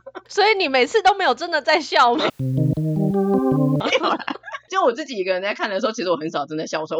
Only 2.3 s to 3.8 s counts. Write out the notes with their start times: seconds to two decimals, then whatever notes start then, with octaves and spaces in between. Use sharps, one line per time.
2.39 C3
2.57 D#3
2.77 D#3
2.96 G3
3.14 G4
3.34 C4
3.51 D3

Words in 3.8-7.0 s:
没有啦。就我自己一个人在看的时候，其实我很少真的笑出来。